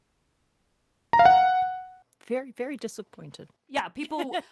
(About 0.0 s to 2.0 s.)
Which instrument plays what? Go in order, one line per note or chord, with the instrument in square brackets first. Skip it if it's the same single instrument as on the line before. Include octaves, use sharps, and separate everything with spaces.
[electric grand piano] A#5
F5
F#5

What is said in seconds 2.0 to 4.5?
very, very disappointed. Yeah, people